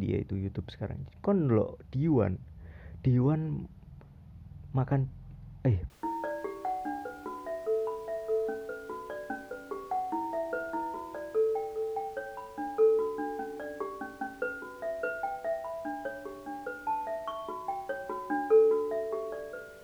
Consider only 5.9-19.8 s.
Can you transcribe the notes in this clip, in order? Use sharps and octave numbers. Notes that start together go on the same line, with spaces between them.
E4
D5
G4
F#5
D4
B4
F#4
E5
A4
B5
E5
A4
C#4
B4
F#4
D5
C#4
B4
G4
F#5
E4
E5
B4
E4
F#4
D5
A4
G5
A4
G5
C#5
B5
D4
A4
F#4
D4
C#4
D5
G4
C#4
C#4
B4
F#4
E5
B4
G5
E5
B5
D4
C#5
G4
D4
B4
A5
E5
C#6
F#4
G5
C#5
F#4
D4
A4
F#4
E5
G4
D5
B4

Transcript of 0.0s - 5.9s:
dia itu YouTube sekarang. Kon lo Diwan. Diwan makan eh